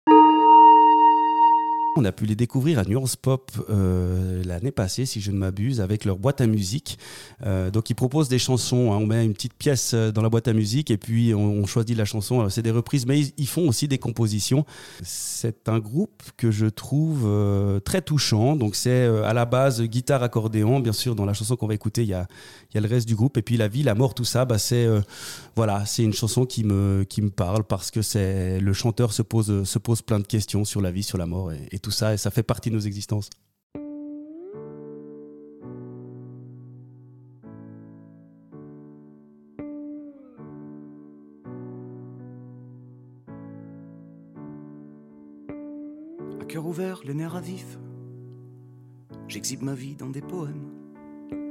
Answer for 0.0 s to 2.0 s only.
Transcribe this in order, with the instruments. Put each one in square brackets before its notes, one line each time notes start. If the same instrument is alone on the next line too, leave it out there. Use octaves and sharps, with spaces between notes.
[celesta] D#4 A4 [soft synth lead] A#5